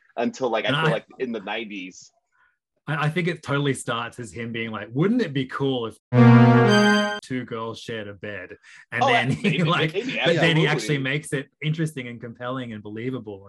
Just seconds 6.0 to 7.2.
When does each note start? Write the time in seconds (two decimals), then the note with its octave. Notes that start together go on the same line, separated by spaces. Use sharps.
6.12 B2 A#3
6.63 G#3 G6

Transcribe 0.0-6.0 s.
until like I feel like in the 90s I, I think it totally starts as him being like, "Wouldn't it be cool if